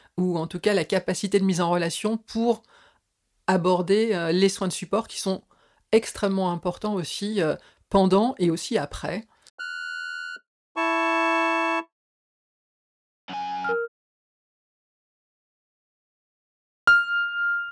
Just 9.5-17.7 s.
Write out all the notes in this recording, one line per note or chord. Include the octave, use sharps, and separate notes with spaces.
F6 F#6
E4 A5 C#6
F#2 G#5
A#4 F6
F6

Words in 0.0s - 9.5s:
ou en tout cas la capacité de mise en relation pour aborder euh, les soins de support qui sont extrêmement importants aussi euh, pendant et aussi après.